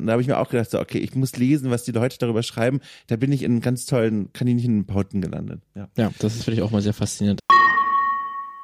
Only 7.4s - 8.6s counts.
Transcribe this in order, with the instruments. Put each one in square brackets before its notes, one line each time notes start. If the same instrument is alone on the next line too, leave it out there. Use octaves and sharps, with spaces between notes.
[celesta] C#6 A#6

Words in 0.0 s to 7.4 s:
Und da habe ich mir auch gedacht, so, okay, ich muss lesen, was die Leute darüber schreiben. Da bin ich in ganz tollen Kaninchenbauten gelandet. Ja, ja das ist, finde ich, auch mal sehr faszinierend.